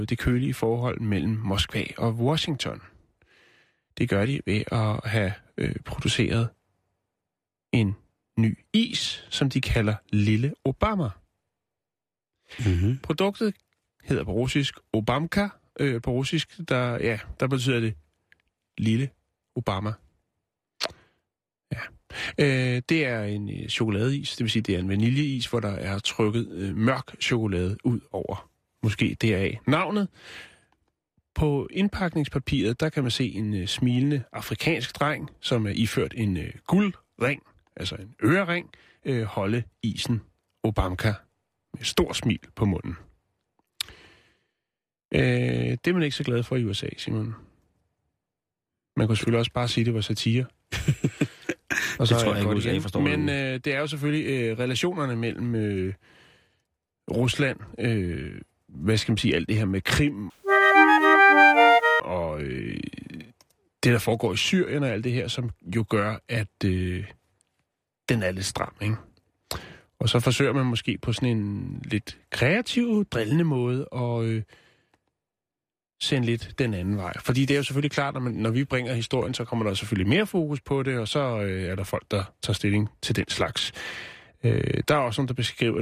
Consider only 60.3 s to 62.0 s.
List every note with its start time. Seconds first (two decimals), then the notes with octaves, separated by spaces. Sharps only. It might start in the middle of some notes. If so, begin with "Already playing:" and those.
60.47 G4 D#5
60.60 D#5
60.73 D#4 G5
60.87 G#5
61.01 G4 D#5
61.18 G5
61.28 D4
61.36 G5
61.54 A#4 F5
61.81 A#4 D#5